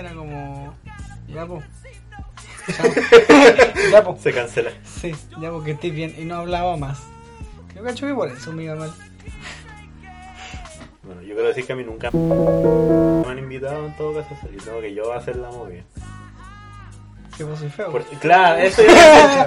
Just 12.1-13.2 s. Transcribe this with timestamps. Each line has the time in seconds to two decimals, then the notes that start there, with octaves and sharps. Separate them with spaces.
12.14 E3
12.31 C#5
12.38 E3
12.47 C#5
12.64 E3 A#4
12.89 E4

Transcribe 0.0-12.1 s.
era como, ya po. Ya po. Se cancela. Sí, ya porque estoy bien. Y no hablaba más. Creo que que por eso me iba mal. Bueno, yo quiero decir que a mí nunca